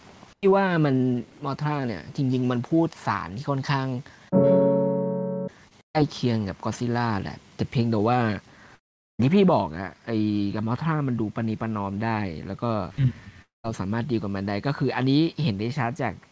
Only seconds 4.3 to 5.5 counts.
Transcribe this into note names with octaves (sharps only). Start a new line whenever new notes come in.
C#3 F#3 A3